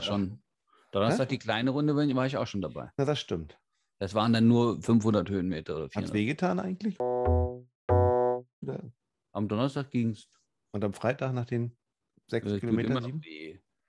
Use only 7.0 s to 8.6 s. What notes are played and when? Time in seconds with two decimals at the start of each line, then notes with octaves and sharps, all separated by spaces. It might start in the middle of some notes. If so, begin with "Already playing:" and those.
Already playing: B2
7.25 E2
7.89 F#2 B2